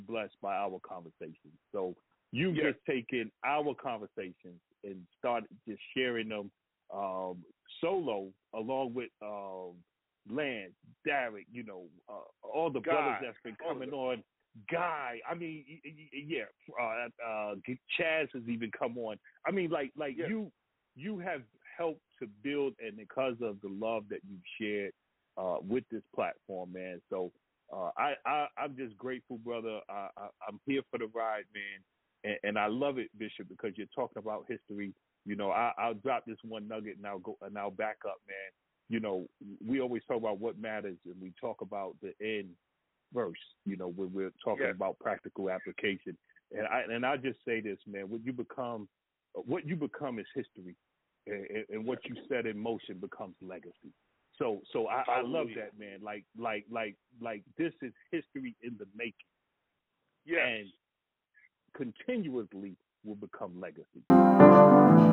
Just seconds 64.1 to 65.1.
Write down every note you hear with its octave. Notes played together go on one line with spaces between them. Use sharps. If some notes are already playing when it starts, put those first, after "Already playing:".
Already playing: G2 F3 C4
G2 D3 F3 D4
D4
B3
A2 E3